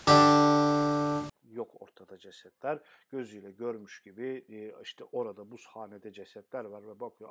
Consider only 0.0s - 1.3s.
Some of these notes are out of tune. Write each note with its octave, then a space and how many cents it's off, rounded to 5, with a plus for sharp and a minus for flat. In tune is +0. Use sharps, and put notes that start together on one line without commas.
D3 +0 G4 +0